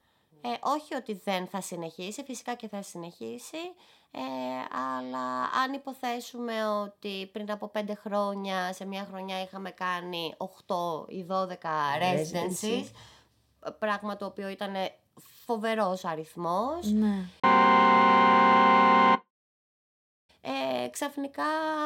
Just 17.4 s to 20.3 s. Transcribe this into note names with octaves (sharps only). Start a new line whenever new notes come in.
G3 A#3 C4 F#4 C5